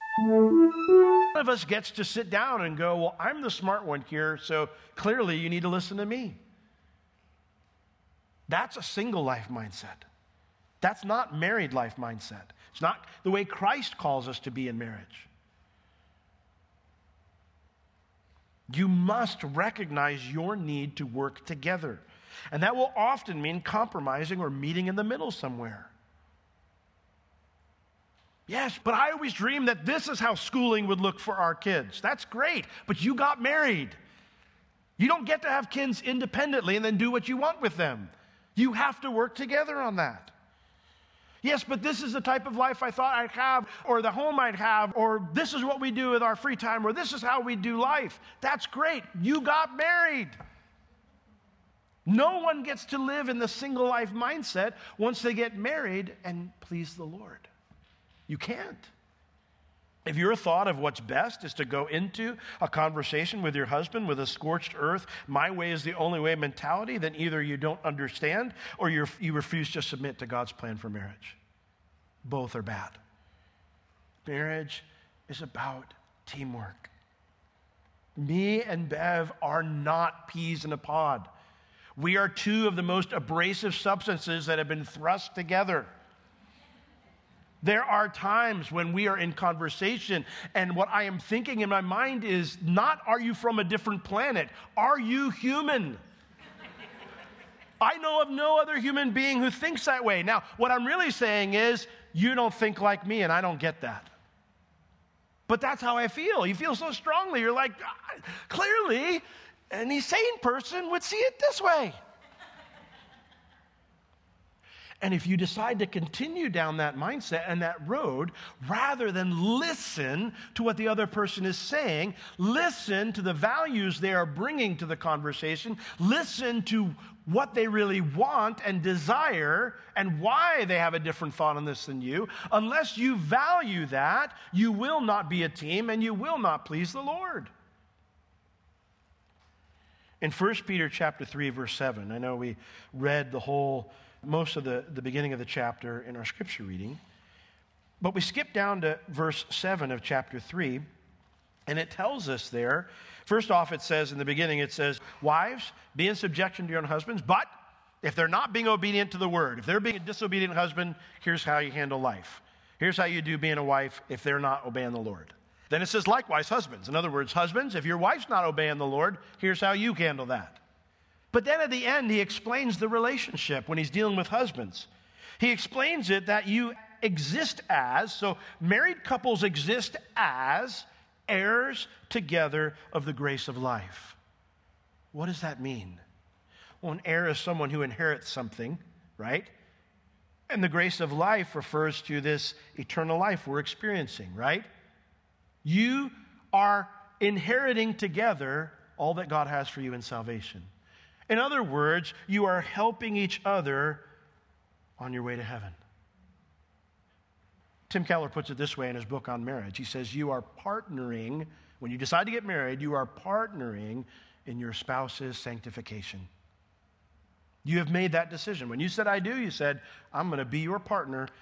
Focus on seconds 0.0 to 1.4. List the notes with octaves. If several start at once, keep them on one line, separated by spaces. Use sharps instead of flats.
A5
A3
E4
E6
F#4
A5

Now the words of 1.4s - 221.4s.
of us gets to sit down and go, Well, I'm the smart one here, so clearly you need to listen to me. That's a single life mindset. That's not married life mindset. It's not the way Christ calls us to be in marriage. You must recognize your need to work together. And that will often mean compromising or meeting in the middle somewhere. Yes, but I always dreamed that this is how schooling would look for our kids. That's great, but you got married. You don't get to have kids independently and then do what you want with them. You have to work together on that. Yes, but this is the type of life I thought I'd have, or the home I'd have, or this is what we do with our free time, or this is how we do life. That's great. You got married. No one gets to live in the single life mindset once they get married and please the Lord. You can't. If your thought of what's best is to go into a conversation with your husband with a scorched earth, my way is the only way mentality, then either you don't understand or you refuse to submit to God's plan for marriage. Both are bad. Marriage is about teamwork. Me and Bev are not peas in a pod. We are two of the most abrasive substances that have been thrust together. There are times when we are in conversation, and what I am thinking in my mind is not, are you from a different planet? Are you human? I know of no other human being who thinks that way. Now, what I'm really saying is, you don't think like me, and I don't get that. But that's how I feel. You feel so strongly. You're like, ah, clearly, any sane person would see it this way. And if you decide to continue down that mindset and that road, rather than listen to what the other person is saying, listen to the values they are bringing to the conversation, listen to what they really want and desire and why they have a different thought on this than you, unless you value that, you will not be a team and you will not please the Lord. In 1 Peter chapter 3 verse 7, I know we read the whole most of the, the beginning of the chapter in our scripture reading. But we skip down to verse 7 of chapter 3, and it tells us there, first off, it says in the beginning, it says, Wives, be in subjection to your own husbands, but if they're not being obedient to the word, if they're being a disobedient husband, here's how you handle life. Here's how you do being a wife if they're not obeying the Lord. Then it says, likewise, husbands. In other words, husbands, if your wife's not obeying the Lord, here's how you handle that. But then at the end, he explains the relationship when he's dealing with husbands. He explains it that you exist as, so married couples exist as heirs together of the grace of life. What does that mean? Well, an heir is someone who inherits something, right? And the grace of life refers to this eternal life we're experiencing, right? You are inheriting together all that God has for you in salvation. In other words, you are helping each other on your way to heaven. Tim Keller puts it this way in his book on marriage. He says, You are partnering, when you decide to get married, you are partnering in your spouse's sanctification. You have made that decision. When you said, I do, you said, I'm going to be your partner